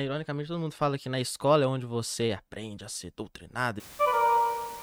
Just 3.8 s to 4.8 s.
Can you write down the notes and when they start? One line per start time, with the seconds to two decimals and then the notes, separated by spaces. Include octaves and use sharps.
4.00 D5
4.07 B4
4.13 A#4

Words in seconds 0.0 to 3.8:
ironicamente, todo mundo fala que na escola é onde você aprende a ser doutrinado